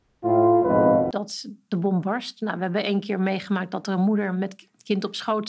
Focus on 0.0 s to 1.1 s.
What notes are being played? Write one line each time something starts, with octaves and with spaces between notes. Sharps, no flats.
A2 F4
G#1 F2 G#2 B2 B4